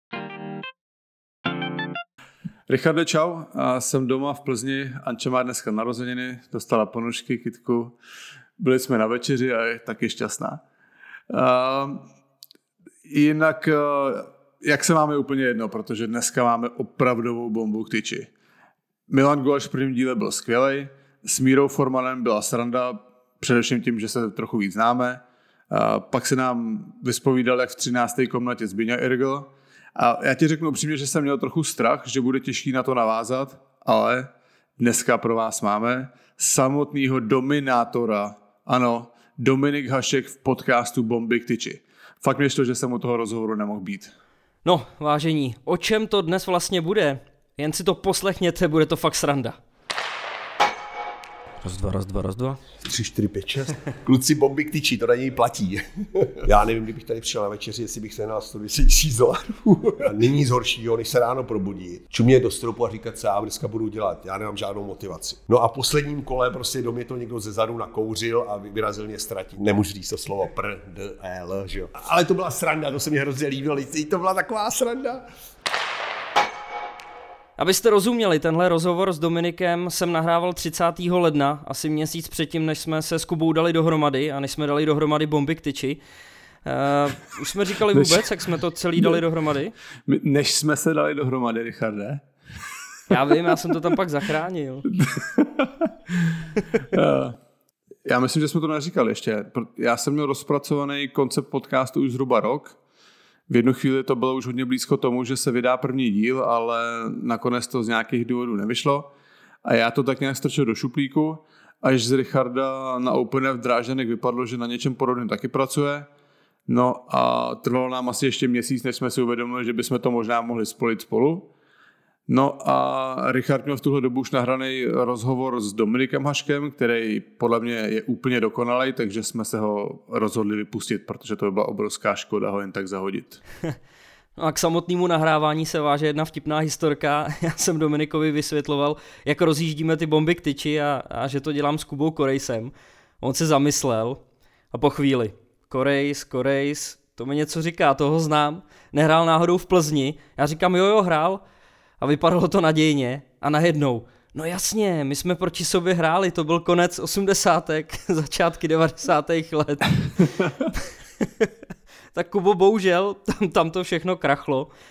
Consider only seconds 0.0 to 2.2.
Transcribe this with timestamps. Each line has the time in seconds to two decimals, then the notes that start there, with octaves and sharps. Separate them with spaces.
0.13 D#3 G3 A#3 F4
0.30 G4
0.63 C5
1.46 D3 F3 C4 F5
1.62 G5
1.79 A5
1.95 F5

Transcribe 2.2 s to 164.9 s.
Richarde, čau. A jsem doma v Plzni. Anče má dneska narozeniny, dostala ponožky, kitku. Byli jsme na večeři a je taky šťastná. Uh, jinak, jak se máme úplně jedno, protože dneska máme opravdovou bombu k tyči. Milan Gulaš v prvním díle byl skvělý, s Mírou Formanem byla sranda, především tím, že se trochu víc známe. Uh, pak se nám vyspovídal, jak v 13. komnatě Zbyňa Irgl. A já ti řeknu upřímně, že jsem měl trochu strach, že bude těžký na to navázat, ale dneska pro vás máme samotného dominátora ano, Dominik Hašek v podcastu Bomby k tyči. Fakt mě to, že jsem u toho rozhovoru nemohl být. No, vážení, o čem to dnes vlastně bude? Jen si to poslechněte, bude to fakt sranda. Raz, dva, raz, dva, raz, dva. Tři, čtyři, pět, šest. Kluci bomby k tyči, to na něj platí. Já nevím, kdybych tady přišel na večeři, jestli bych se na 110 tisíc dolarů. Není nic horšího, než se ráno probudí. Čumě do stropu a říkat, co já dneska budu dělat. Já nemám žádnou motivaci. No a posledním kole prostě do mě to někdo ze zadu nakouřil a vyrazil mě ztratit. Nemůžu říct to slovo pr, d, e, l, že jo. Ale to byla sranda, to se mi hrozně líbilo. To byla taková sranda. Abyste rozuměli, tenhle rozhovor s Dominikem jsem nahrával 30. ledna, asi měsíc předtím, než jsme se s Kubou dali dohromady a než jsme dali dohromady bomby k tyči. Uh, už jsme říkali vůbec, jak jsme to celý dali dohromady? Než jsme se dali dohromady, Richarde. Já vím, já jsem to tam pak zachránil. uh, já myslím, že jsme to neříkali ještě. Já jsem měl rozpracovaný koncept podcastu už zhruba rok v jednu chvíli to bylo už hodně blízko tomu, že se vydá první díl, ale nakonec to z nějakých důvodů nevyšlo. A já to tak nějak strčil do šuplíku, až z Richarda na Open v Drážanek vypadlo, že na něčem podobném taky pracuje. No a trvalo nám asi ještě měsíc, než jsme si uvědomili, že bychom to možná mohli spolit spolu. No a Richard měl v tuhle dobu už nahraný rozhovor s Dominikem Haškem, který podle mě je úplně dokonalý, takže jsme se ho rozhodli vypustit, protože to by byla obrovská škoda ho jen tak zahodit. No a k samotnému nahrávání se váže jedna vtipná historka. Já jsem Dominikovi vysvětloval, jak rozjíždíme ty bomby k tyči a, a že to dělám s Kubou Korejsem. On se zamyslel a po chvíli, Korejs, Korejs, to mi něco říká, toho znám. Nehrál náhodou v Plzni. Já říkám, jo, jo, hrál a vypadalo to nadějně a najednou, no jasně, my jsme proti sobě hráli, to byl konec osmdesátek, začátky devadesátých let. tak Kubo, bohužel, tam, tam to všechno krachlo.